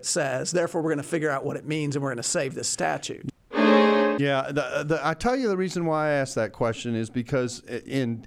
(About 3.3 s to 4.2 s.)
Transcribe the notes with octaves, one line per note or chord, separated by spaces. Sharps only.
A3 D4 D#4 G#4 C5 C#5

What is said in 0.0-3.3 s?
says. Therefore, we're going to figure out what it means and we're going to save this statute.